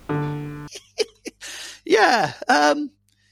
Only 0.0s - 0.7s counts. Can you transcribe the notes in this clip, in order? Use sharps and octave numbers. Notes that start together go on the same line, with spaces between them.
D3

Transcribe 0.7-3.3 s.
Yeah. Um,